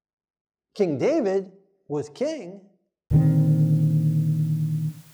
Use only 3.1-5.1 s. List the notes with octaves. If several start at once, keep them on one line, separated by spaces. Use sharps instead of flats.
A#2 D3 D#3 C4